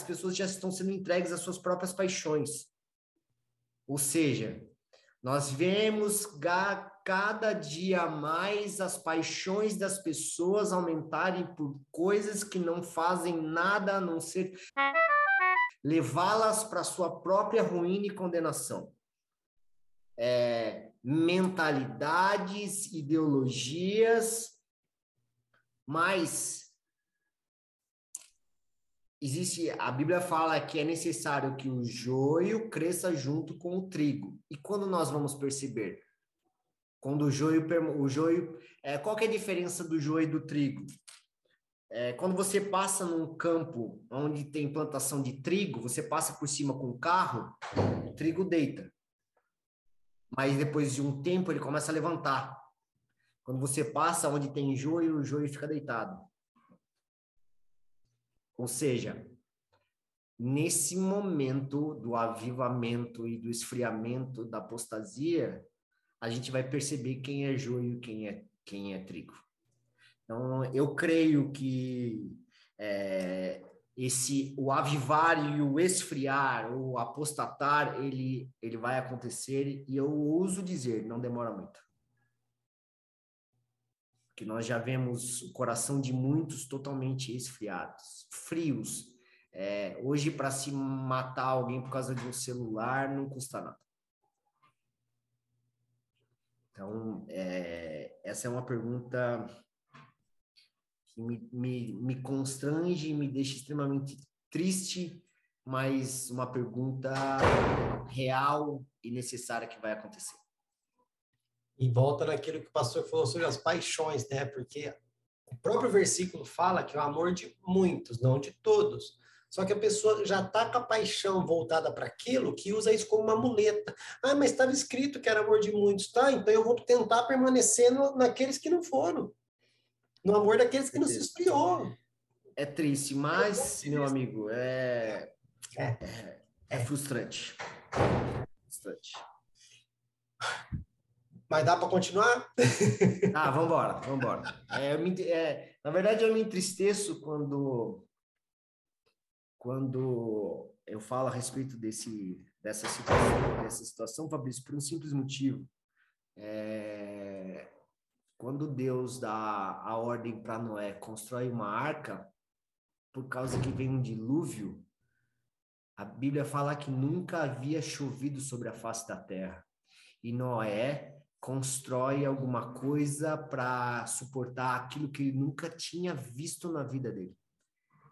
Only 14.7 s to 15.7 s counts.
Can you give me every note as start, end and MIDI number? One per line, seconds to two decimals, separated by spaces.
14.78 14.88 61
14.95 15.07 76
15.09 15.26 74
15.27 15.40 79
15.40 15.54 66
15.56 15.65 83